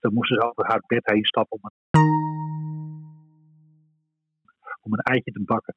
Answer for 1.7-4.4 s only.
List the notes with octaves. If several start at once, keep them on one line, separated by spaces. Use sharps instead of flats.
D#3 A#5